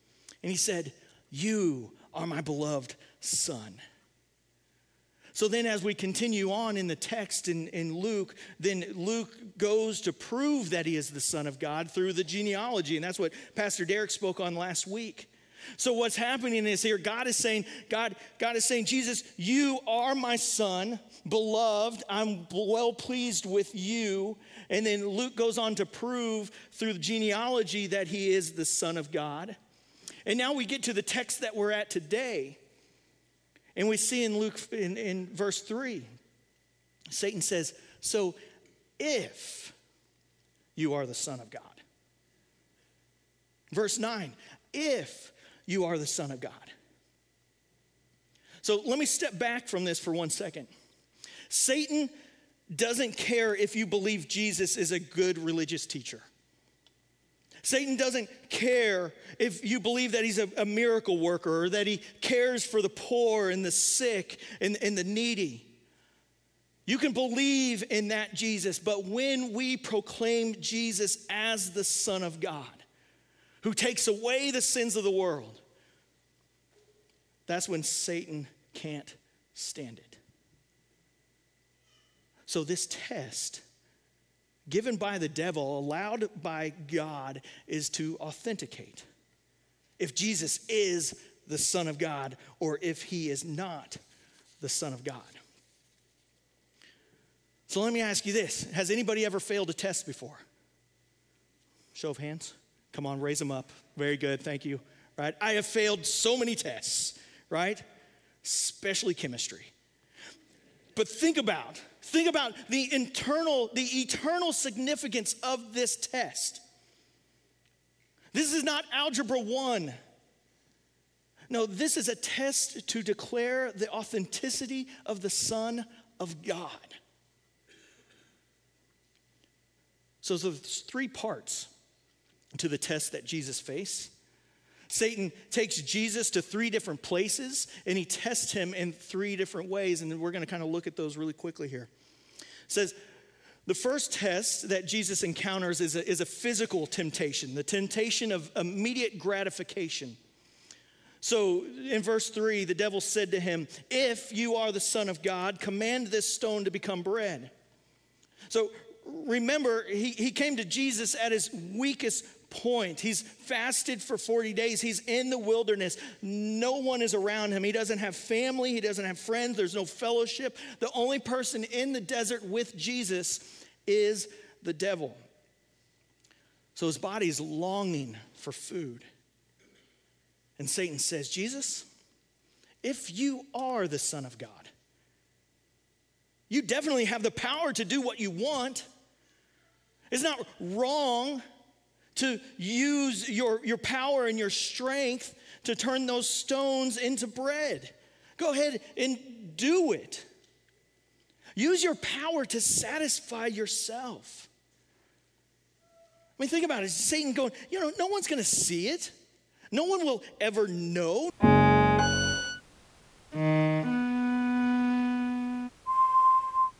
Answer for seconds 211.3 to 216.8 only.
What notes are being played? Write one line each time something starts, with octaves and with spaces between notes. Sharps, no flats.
F#1 G#3
F#6
D#3
B3
C6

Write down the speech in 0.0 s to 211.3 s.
and he said, You are my beloved Son. So then, as we continue on in the text in, in Luke, then Luke goes to prove that he is the Son of God through the genealogy. And that's what Pastor Derek spoke on last week. So what's happening is here, God is saying, God, God is saying, Jesus, you are my son, beloved. I'm well pleased with you. And then Luke goes on to prove through the genealogy that he is the Son of God. And now we get to the text that we're at today. And we see in Luke, in, in verse 3, Satan says, So if you are the Son of God. Verse 9, if you are the Son of God. So let me step back from this for one second. Satan doesn't care if you believe Jesus is a good religious teacher. Satan doesn't care if you believe that he's a, a, miracle worker or that he cares for the poor and the sick and, and the needy. You can believe in that Jesus, but when we proclaim Jesus as the Son of God, who takes away the sins of the world, that's when Satan can't stand it. So, this test given by the devil, allowed by God, is to authenticate if Jesus is the Son of God or if he is not the Son of God. So let me ask you this Has anybody ever failed a test before? Show of hands. Come on, raise them up. Very good, thank you. Right? I have failed so many tests, right? Especially chemistry. But think about Think about the internal, the eternal significance of this test. This is not algebra one. No, this is a test to declare the authenticity of the Son of God. So there's three parts to the test that Jesus faced. Satan takes Jesus to three different places and he tests him in three different ways. And we're going to kind of look at those really quickly here says, the first test that Jesus encounters is a, is a physical temptation, the temptation of immediate gratification. So in verse 3, the devil said to him, If you are the Son of God, command this stone to become bread. So remember, he, he came to Jesus at his weakest point. He's fasted for 40 days. He's in the wilderness. No one is around him. He doesn't have family. He doesn't have friends. There's no fellowship. The only person in the desert with Jesus is the devil. So his body is longing for food. And Satan says, Jesus, if you are the Son of God, you definitely have the power to do what you want. It's not wrong to use your, your power and your strength to turn those stones into bread. Go ahead and do it. Use your power to satisfy yourself. I mean, think about it. Satan going, you know, no one's going to see it. No one will ever know.